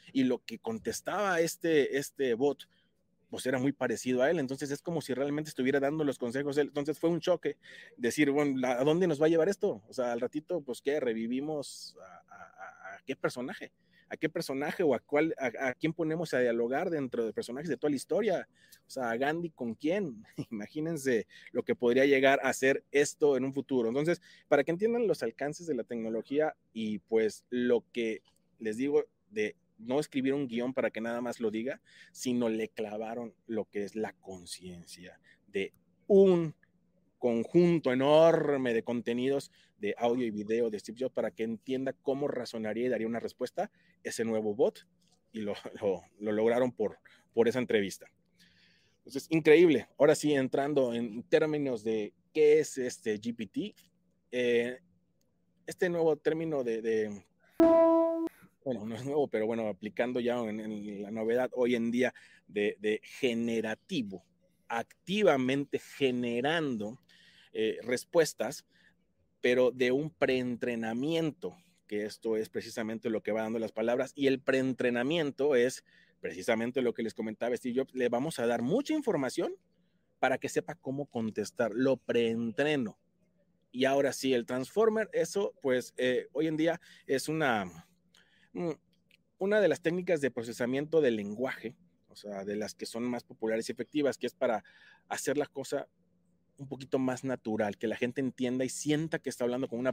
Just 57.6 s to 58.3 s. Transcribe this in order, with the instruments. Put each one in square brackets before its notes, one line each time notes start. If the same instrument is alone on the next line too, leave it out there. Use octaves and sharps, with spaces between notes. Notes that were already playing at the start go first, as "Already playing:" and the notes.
Already playing: [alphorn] E4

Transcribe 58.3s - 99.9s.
bueno, no es nuevo, pero bueno, aplicando ya en, la novedad hoy en día de, generativo, activamente generando eh, respuestas, pero de un preentrenamiento, que esto es precisamente lo que va dando las palabras, y el preentrenamiento es precisamente lo que les comentaba Steve Jobs, le vamos a dar mucha información para que sepa cómo contestar, lo preentreno. Y ahora sí, el Transformer, eso pues eh, hoy en día es una una de las técnicas de procesamiento del lenguaje, o sea, de las que son más populares y efectivas, que es para hacer la cosa un poquito más natural, que la gente entienda y sienta que está hablando con una